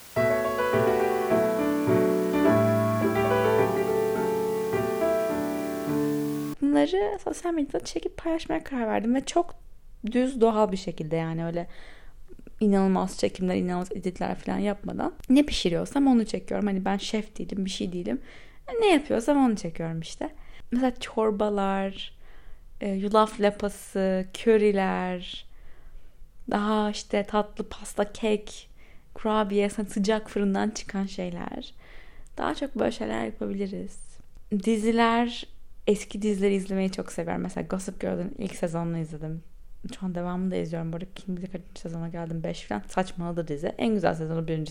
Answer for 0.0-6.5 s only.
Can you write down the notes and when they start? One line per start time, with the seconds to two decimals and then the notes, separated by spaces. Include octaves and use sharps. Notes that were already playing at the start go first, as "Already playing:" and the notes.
0.16 B2 A3 E5
0.30 C#5
0.44 C#5
0.58 B4
0.73 B2 A3 G4
0.87 F#4
1.00 G4
1.30 B2 F#3 A3 E4
1.59 D4
1.87 B2 F#3 A3
2.33 D4
2.44 A2 G3 E4
3.01 A2 G3 E4
3.15 G4
3.25 C#5
3.30 B4
3.44 A4
3.58 C#3 F#3 A3 G4
3.77 G4
3.87 A4
4.15 C#3 F#3 A3 A4
4.73 B2 F#3 A3 G4
5.01 E4
5.30 B2 F#3 A3 D4
5.87 D3 A3